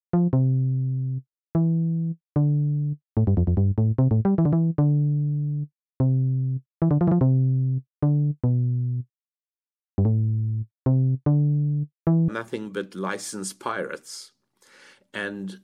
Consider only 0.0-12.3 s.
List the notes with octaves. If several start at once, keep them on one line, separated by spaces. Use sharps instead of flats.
F3
C3
E3
D3
A2
G2
F2
F2
G2
A2
C3
A2
G3
E3
D3
E3
D3
C3
E3
D3
F3
E3
F3
C3
D3
B2
G2
A2
C3
D3
E3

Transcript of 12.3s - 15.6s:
nothing but licensed pirates. And